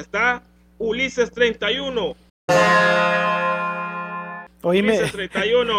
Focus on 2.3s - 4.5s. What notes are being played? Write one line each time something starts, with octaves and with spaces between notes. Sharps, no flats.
F3 G#3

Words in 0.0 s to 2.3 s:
Está Ulises 31.